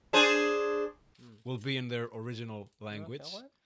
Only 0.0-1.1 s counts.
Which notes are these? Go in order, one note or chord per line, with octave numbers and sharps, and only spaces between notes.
D4 G#4 C5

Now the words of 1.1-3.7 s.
will be in their original language.